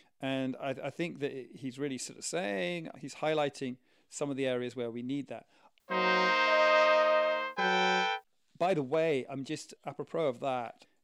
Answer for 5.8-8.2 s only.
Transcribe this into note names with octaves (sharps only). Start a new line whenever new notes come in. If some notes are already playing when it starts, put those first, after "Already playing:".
F#3 A#3 D#4 C5
D#5
F#3 A4 B4 G5